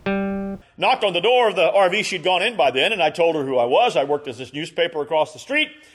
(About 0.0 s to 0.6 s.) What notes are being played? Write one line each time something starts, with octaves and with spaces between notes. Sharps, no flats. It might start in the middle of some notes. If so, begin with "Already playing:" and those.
G3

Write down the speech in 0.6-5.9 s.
knocked on the door of the RV she'd gone in by then, and I told her who I was. I worked as this newspaper across the street,